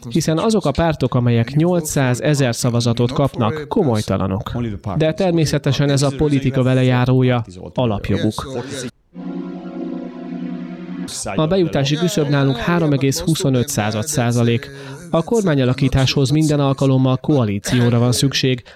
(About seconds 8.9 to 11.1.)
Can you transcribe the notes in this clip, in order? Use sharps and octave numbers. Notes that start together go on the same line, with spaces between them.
F3 F#3 B3 C#4 E4 F4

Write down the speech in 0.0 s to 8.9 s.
Hiszen azok a pártok, amelyek 800 ezer szavazatot kapnak, komolytalanok. De természetesen ez a politika velejárója, alapjoguk.